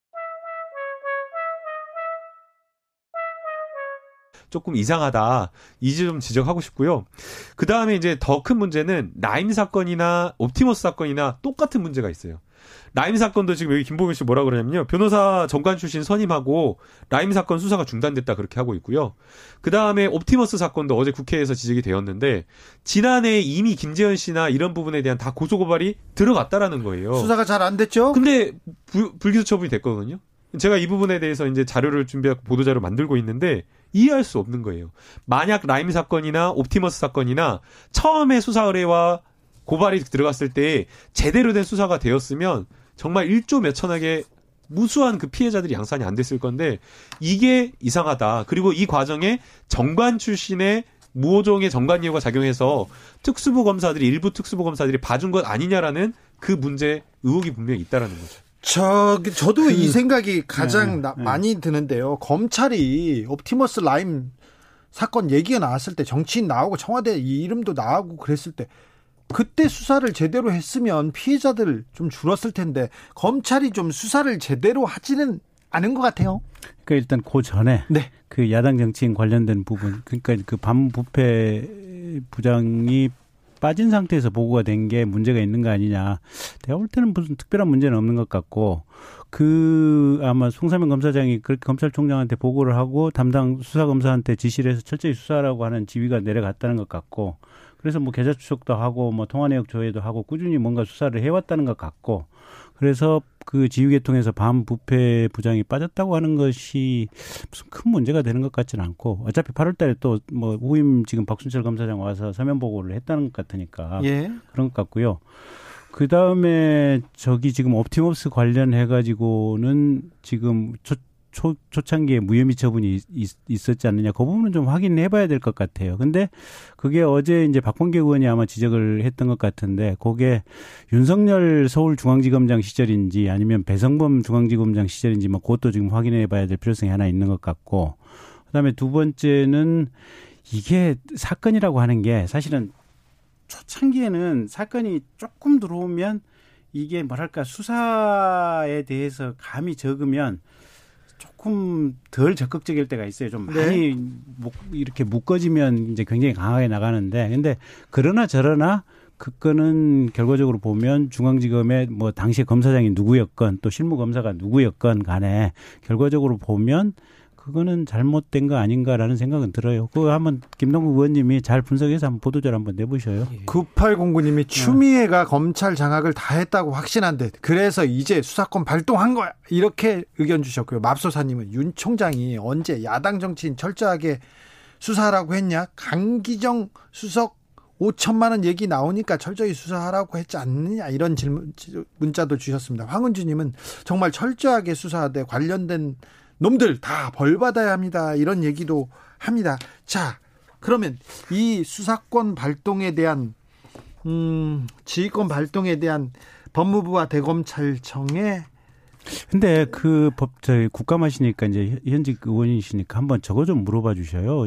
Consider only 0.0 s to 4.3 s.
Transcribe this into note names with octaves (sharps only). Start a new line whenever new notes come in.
E5
E5
C#5
C#5
E5
D#5
E5
E5
D#5
C#5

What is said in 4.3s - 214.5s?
조금 이상하다. 이제 좀 지적하고 싶고요. 그 다음에 이제 더 큰 문제는 라임 사건이나 옵티머스 사건이나 똑같은 문제가 있어요. 라임 사건도 지금 여기 김보경 씨 뭐라 그러냐면요. 변호사 정관 출신 선임하고 라임 사건 수사가 중단됐다 그렇게 하고 있고요. 그 다음에 옵티머스 사건도 어제 국회에서 지적이 되었는데 지난해 이미 김재현 씨나 이런 부분에 대한 다 고소 고발이 들어갔다라는 거예요. 수사가 잘 안 됐죠? 근데 불, 불기소 처분이 됐거든요. 제가 이 부분에 대해서 이제 자료를 준비하고 보도자료 만들고 있는데 이해할 수 없는 거예요. 만약 라임 사건이나 옵티머스 사건이나 처음에 수사 의뢰와 고발이 들어갔을 때 제대로 된 수사가 되었으면 정말 1조 몇천억의 무수한 그 피해자들이 양산이 안 됐을 건데 이게 이상하다. 그리고 이 과정에 정관 출신의 무호종의 정관 예우가 작용해서 특수부 검사들이 일부 특수부 검사들이 봐준 것 아니냐라는 그 문제 의혹이 분명히 있다라는 거죠. 저 저도 그, 이 생각이 가장 네, 나, 네. 많이 드는데요. 검찰이 옵티머스 라임 사건 얘기가 나왔을 때 정치인 나오고 청와대 이름도 나오고 그랬을 때 그때 수사를 제대로 했으면 피해자들 좀 줄었을 텐데 검찰이 좀 수사를 제대로 하지는 않은 것 같아요. 그러니까 일단 그 전에 네. 그 야당 정치인 관련된 부분 그러니까 그 반부패 부장이 빠진 상태에서 보고가 된 게 문제가 있는 거 아니냐. 내가 볼 때는 무슨 특별한 문제는 없는 것 같고 그 아마 송사면 검사장이 그렇게 검찰총장한테 보고를 하고 담당 수사검사한테 지시를 해서 철저히 수사라고 하는 지휘가 내려갔다는 것 같고 그래서 뭐 계좌 추적도 하고 뭐 통화 내역 조회도 하고 꾸준히 뭔가 수사를 해왔다는 것 같고 그래서 그 지휘계통에서 반부패 부장이 빠졌다고 하는 것이 무슨 큰 문제가 되는 것 같지는 않고 어차피 8월 달에 또 뭐 후임 지금 박순철 검사장 와서 서면 보고를 했다는 것 같으니까 예. 그런 것 같고요. 그 다음에 저기 지금 옵티머스 관련해 가지고는 지금 초, 초창기에 무혐의 처분이 있, 었지 않느냐. 그 부분은 좀 확인해 봐야 될 것 같아요. 근데 그게 어제 이제 박범계 의원이 아마 지적을 했던 것 같은데 그게 윤석열 서울중앙지검장 시절인지 아니면 배성범 중앙지검장 시절인지 뭐 그것도 지금 확인해 봐야 될 필요성이 하나 있는 것 같고 그다음에 두 번째는 이게 사건이라고 하는 게 사실은 초창기에는 사건이 조금 들어오면 이게 뭐랄까 수사에 대해서 감이 적으면 조금 덜 적극적일 때가 있어요. 좀 네. 많이 네. 이렇게 묶어지면 이제 굉장히 강하게 나가는데 근데 그러나 저러나 그거는 결과적으로 보면 중앙지검의 뭐 당시 검사장이 누구였건 또 실무 검사가 누구였건 간에 결과적으로 보면 그거는 잘못된 거 아닌가라는 생각은 들어요. 그거 한번 김동국 의원님이 잘 분석해서 한번 보도자료 한번 내보셔요. 9809님이 추미애가 검찰 장악을 다 했다고 확신한데 그래서 이제 수사권 발동한 거야. 이렇게 의견 주셨고요. 맙소사님은 윤 총장이 언제 야당 정치인 철저하게 수사하라고 했냐? 강기정 수석 5천만 원 얘기 나오니까 철저히 수사하라고 했지 않느냐 이런 질문 문자도 주셨습니다. 황은주님은 정말 철저하게 수사하되 관련된 놈들 다 벌 받아야 합니다. 이런 얘기도 합니다. 자, 그러면 이 수사권 발동에 대한 음, 지휘권 발동에 대한 법무부와 대검찰청의 근데 그 법, 저희 국감하시니까 이제 현직 의원이시니까 한번 저거 좀 물어봐 주셔요.